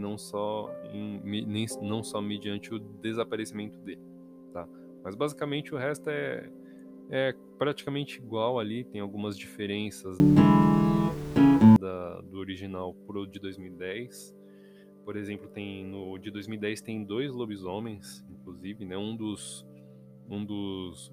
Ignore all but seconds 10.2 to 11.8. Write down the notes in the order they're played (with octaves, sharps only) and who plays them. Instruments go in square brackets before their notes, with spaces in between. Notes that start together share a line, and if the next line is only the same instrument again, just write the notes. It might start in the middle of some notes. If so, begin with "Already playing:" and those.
Already playing: [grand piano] D3 F#3 D4
[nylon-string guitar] E3 G#3
C#3 E3
A2